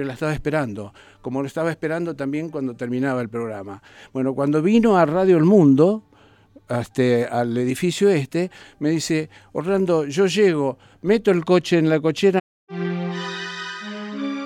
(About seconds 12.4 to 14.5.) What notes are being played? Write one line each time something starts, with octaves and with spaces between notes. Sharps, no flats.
F3 G4
B5 D#6 F#6 G6 A6 A#6
G#3
C#4 D6